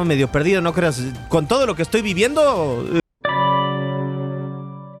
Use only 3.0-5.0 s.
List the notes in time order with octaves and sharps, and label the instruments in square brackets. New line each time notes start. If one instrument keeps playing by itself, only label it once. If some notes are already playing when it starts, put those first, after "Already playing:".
[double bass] C#3 F#3 [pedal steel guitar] D5 B5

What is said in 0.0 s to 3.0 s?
medio perdido, no creas. Con todo lo que estoy viviendo,